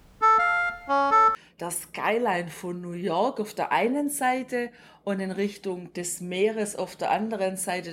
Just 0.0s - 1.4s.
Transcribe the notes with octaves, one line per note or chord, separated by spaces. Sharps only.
A4
F5
C#4
A4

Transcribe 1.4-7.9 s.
das Skyline von New York auf der einen Seite und in Richtung des Meeres auf der anderen Seite.